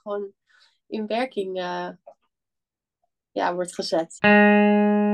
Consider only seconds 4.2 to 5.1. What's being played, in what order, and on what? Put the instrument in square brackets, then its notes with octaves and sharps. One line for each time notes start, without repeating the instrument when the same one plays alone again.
[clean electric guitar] G#3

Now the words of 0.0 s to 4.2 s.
gewoon in werking uh, ja, wordt gezet.